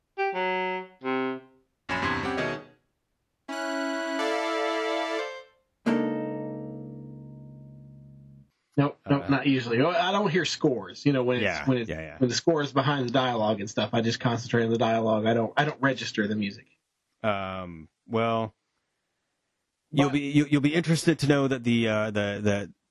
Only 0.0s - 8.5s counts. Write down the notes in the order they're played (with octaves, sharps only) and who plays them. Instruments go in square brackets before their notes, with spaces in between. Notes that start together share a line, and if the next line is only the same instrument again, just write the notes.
[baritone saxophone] G4
F#3
C3
[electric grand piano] A#1 F#2 C#5 G#5 B5 E7
E2 G2 C3 B3 C6 G#6
G3 C4 C#4 G4 F#5
B2 D#3 G#4 C#5 D#5 E5
[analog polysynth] C#4 F#6 [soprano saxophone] E4
[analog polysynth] A4 D5 F5
[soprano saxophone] C5
[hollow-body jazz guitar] C#2 A#3 D4 D#4 A4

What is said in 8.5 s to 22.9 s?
Nope, nope, not usually. Oh, I don't hear scores. You know, when it's, Yeah, when it's, yeah, yeah. when the score is behind the dialogue and stuff, I just concentrate on the dialogue. I don't, I don't register the music. um, well, you'll be you, you'll be interested to know that the uh, the